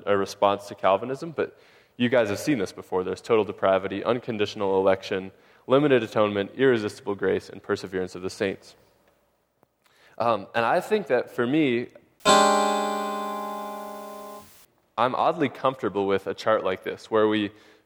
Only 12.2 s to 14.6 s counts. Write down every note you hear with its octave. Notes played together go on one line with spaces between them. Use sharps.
G#3 C#4 D4 G4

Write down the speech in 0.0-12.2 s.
a response to Calvinism, but you guys have seen this before. There's total depravity, unconditional election, limited atonement, irresistible grace, and perseverance of the saints. Um, and I think that for me,